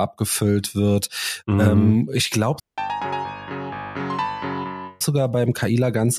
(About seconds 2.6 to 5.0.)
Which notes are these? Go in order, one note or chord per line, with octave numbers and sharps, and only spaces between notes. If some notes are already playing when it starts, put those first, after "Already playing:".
G1 G5 A5
G#5 A#5
F#2 C#3 F#3 G#5 A#5
G#5 A#5
G1
F#2 C#3 F#3
G1
F#2 C#3 F#3
C6
G1 A5 B5
F#2 C#3 F#3
F#2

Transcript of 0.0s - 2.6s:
abgefüllt wird. Mhm. Ähm, ich glaube